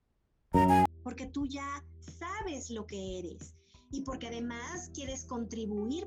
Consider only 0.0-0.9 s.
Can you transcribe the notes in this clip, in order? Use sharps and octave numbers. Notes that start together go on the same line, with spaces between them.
F#2 A#5
G#5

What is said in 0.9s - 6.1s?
porque tú ya sabes lo que eres y porque además quieres contribuir